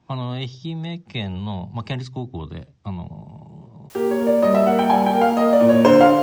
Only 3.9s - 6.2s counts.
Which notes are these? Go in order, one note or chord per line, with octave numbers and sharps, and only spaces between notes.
A#3 G4
C#5
A#3
D5
G3 D#5
E5
A#3 F#5
G5
G3 G#5
G5
A#3
F5
A#3 D#5
D5
A#2
C#5
D3 C5
F5